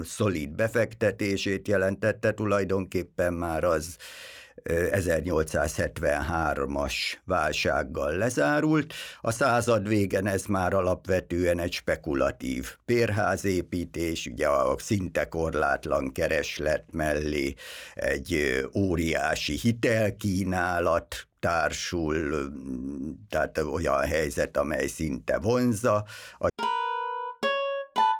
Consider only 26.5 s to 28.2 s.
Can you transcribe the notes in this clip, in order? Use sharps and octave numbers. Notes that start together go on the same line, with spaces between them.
A#4 B4
C#5
B4 A5